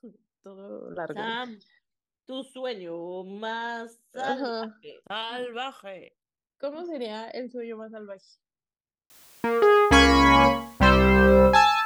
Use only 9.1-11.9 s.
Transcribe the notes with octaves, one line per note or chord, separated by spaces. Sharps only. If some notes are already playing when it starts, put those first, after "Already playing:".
A#3
G#4
C#2 A#3 C#4 G#5 B5 C#6
C2 G3 C5 E6
G#5 A5 E6